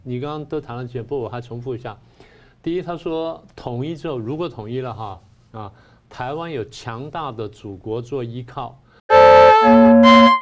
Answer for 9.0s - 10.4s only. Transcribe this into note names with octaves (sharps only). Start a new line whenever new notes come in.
A4 C5 D5
A#3 C#5
C6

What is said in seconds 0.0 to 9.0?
你刚刚都谈了几点，不过我还重复一下。第一，他说统一之后，如果统一了哈啊，台湾有强大的祖国做依靠，